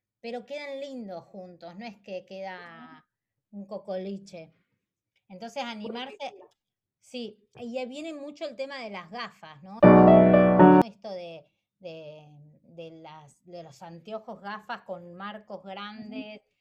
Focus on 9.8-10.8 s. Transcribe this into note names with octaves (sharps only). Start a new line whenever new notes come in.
B1 B2 G#3 D5
E5
D5
D3 F#3